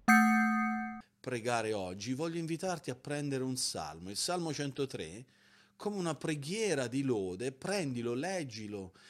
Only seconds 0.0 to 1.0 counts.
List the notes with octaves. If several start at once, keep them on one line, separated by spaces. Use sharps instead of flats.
A3 F#5 D#6 G6 C7 C#7